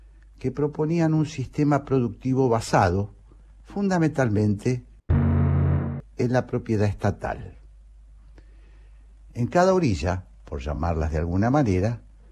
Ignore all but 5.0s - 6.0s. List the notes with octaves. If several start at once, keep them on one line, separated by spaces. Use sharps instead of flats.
F2 C#3 A#3